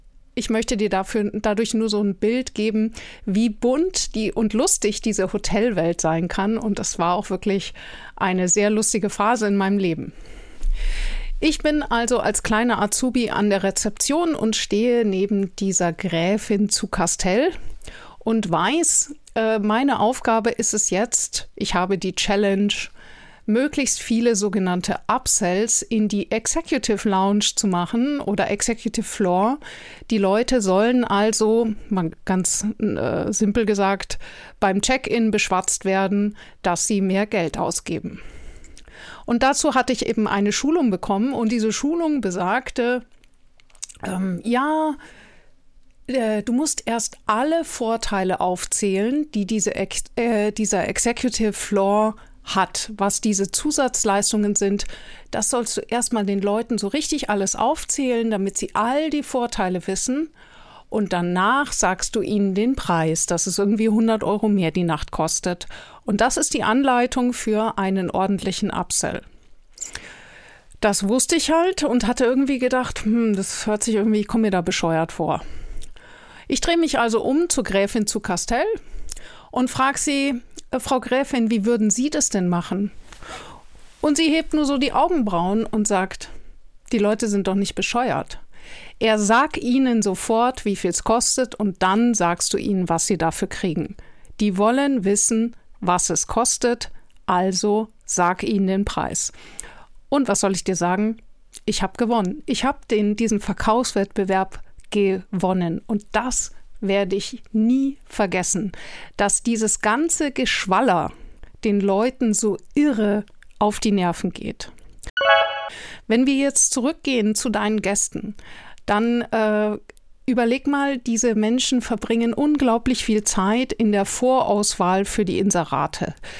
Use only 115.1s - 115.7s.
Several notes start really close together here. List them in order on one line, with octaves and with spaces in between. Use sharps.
F#6 C#5 E5 G#5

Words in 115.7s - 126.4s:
Wenn wir jetzt zurückgehen zu deinen Gästen, dann äh, Überleg mal, diese Menschen verbringen unglaublich viel Zeit in der Vorauswahl für die Inserate.